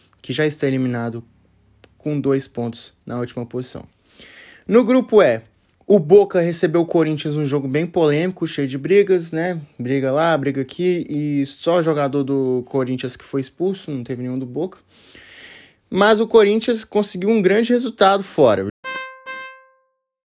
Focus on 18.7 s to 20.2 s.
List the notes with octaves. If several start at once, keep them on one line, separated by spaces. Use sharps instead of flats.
C5
C5